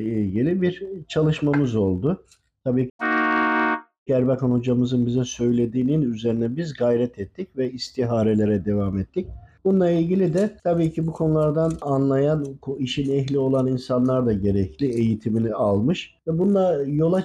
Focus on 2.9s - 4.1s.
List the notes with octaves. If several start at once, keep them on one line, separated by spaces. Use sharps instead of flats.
A#3 D#4 F#4